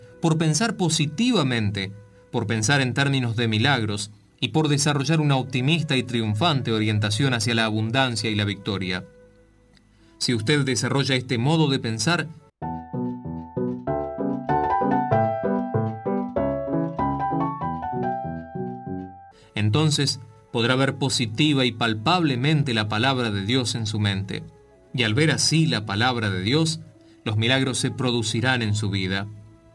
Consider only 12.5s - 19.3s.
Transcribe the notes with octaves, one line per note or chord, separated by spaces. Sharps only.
E2 F#5 A5
B2 F#3 B3
E2
B2 F#3 B3
D2 E5 G5
C#3 G3 B3
D2 F#5 A5
A5
G5 B5
C#3 G3 B3
F#5 A5
A2 E5 G5
G3 B3
A2
G3 B3
C#2 C#5 E5
C#3
E3
C#2 G5 B5
G5 B5
C#3 E3
A5 C#6
E2 G5 B5
F#5 A5
B2 F#3
E5 G5
E2
B2 F#3
F#2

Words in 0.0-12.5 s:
por pensar positivamente, por pensar en términos de milagros y por desarrollar una optimista y triunfante orientación hacia la abundancia y la victoria. Si usted desarrolla este modo de pensar,